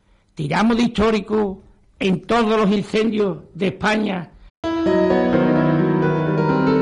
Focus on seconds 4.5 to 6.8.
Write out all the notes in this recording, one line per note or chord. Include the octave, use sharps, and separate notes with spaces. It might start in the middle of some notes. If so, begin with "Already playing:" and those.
E4
F#3 D#5
B3 C#5
D#3 C5
E4
F#3
D#3 B4
G3
A#4
C4
A4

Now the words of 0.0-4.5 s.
Tiramos de histórico en todos los incendios de España.